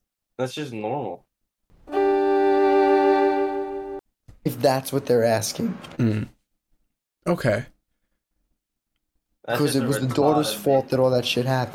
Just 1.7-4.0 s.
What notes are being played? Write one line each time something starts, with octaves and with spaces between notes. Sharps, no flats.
D4 G4